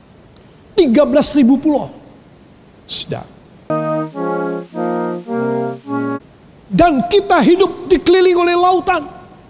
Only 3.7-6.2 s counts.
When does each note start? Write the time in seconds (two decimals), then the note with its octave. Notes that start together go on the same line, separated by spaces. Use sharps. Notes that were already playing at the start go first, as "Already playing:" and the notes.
Already playing: D#3 A#3 D#4
4.13 F3 G#3 C#4
4.70 F3 A#3 D#4
5.27 C3 G3 A#3
5.83 A#2 G#3 C#4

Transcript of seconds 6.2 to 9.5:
Dan kita hidup dikelilingi oleh lautan.